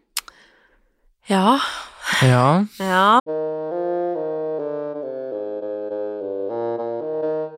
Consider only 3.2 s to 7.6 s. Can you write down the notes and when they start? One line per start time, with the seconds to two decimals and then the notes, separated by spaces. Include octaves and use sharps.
3.28 D#3
3.71 F3
4.15 D#3
4.59 D3
4.95 D3
5.02 C3
5.32 G#2
5.62 G#2
5.90 G#2
6.21 G2
6.49 A#2
6.78 A#2
7.01 D#3
7.22 D#3